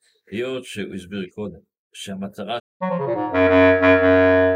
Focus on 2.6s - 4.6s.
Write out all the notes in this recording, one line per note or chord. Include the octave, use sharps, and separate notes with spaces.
F#3
F3
C#3
A#2
G#2
F#2
F#2
F#2
F#2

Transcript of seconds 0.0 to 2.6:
היות שהוא הסביר קודם, שהמטרה